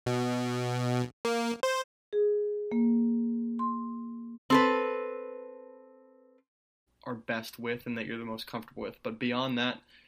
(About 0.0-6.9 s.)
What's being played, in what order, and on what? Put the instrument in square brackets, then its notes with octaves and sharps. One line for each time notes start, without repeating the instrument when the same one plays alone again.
[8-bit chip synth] B2
A#3
C5
[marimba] G#4
A#3
C6
[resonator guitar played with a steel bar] C4 A4 B4